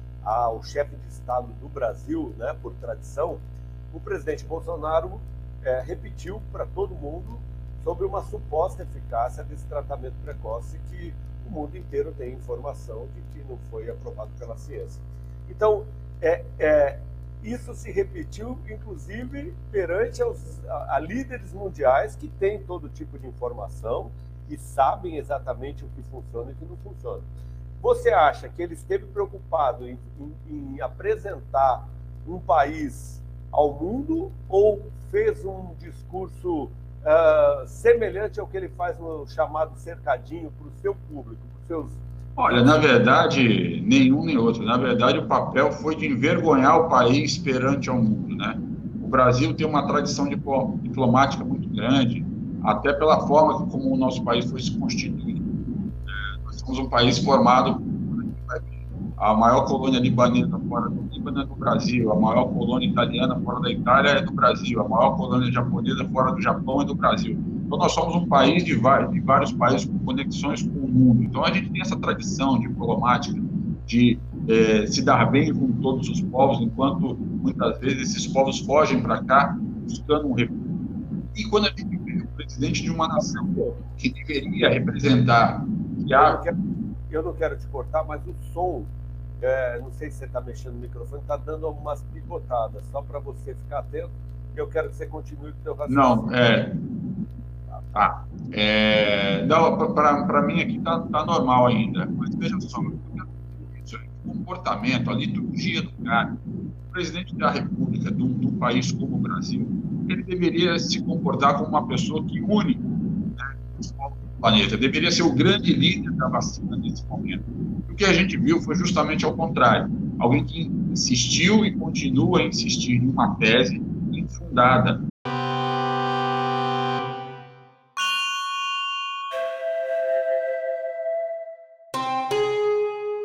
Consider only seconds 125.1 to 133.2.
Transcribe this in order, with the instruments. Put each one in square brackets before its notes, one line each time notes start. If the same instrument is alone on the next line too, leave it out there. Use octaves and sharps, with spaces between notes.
[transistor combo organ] C3 B3 G4
[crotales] C#6 F#6 F7 G7
[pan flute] C5 [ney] E5
[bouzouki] C4
G#4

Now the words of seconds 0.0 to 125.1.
ao chefe de Estado do Brasil, né, por tradição, o presidente Bolsonaro é, repetiu para todo mundo sobre uma suposta eficácia desse tratamento precoce que o mundo inteiro tem informação de que não foi aprovado pela ciência. Então, é, é isso se repetiu, inclusive, perante aos, a, a, líderes mundiais que têm todo tipo de informação e sabem exatamente o que funciona e o que não funciona. Você acha que ele esteve preocupado em, em, em apresentar um país ao mundo ou fez um discurso uh, semelhante ao que ele faz no chamado cercadinho para o seu público, para os seus. Olha, na verdade, nenhum nem outro. Na verdade, o papel foi de envergonhar o país perante ao mundo, né? O Brasil tem uma tradição diplomática muito grande, até pela forma como o nosso país foi se constituindo. É, nós somos um país formado a maior colônia libanesa fora do Líbano é do Brasil, a maior colônia italiana fora da Itália é do Brasil, a maior colônia japonesa fora do Japão é do Brasil. Então, nós somos um país de vários, de vários países com conexões com o mundo. Então, a gente tem essa tradição diplomática de é, se dar bem com todos os povos, enquanto muitas vezes esses povos fogem para cá buscando um refúgio. E quando a gente presidente de uma nação que deveria representar. Que há... Eu não quero te cortar, mas o som é, não sei se você está mexendo no microfone, está dando algumas picotadas, só para você ficar atento. Eu quero que você continue com o seu raciocínio. Não, é. Tá. É, não, para mim aqui está tá normal ainda. Mas veja só, o comportamento, a liturgia do cara, presidente da República de um, país como o Brasil, ele deveria se comportar como uma pessoa que une né, os povos do planeta, deveria ser o grande líder da vacina nesse momento. Que a gente viu foi justamente ao contrário. Alguém que insistiu e continua a insistir em uma tese infundada,